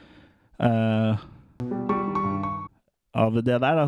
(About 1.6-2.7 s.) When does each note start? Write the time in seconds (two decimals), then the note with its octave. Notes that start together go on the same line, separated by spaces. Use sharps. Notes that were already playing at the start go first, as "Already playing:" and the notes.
Already playing: B2
1.71 G3
1.89 G3 C#6
2.08 D#3
2.15 C#6
2.24 G2
2.43 C#6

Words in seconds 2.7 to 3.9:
Av det der, da.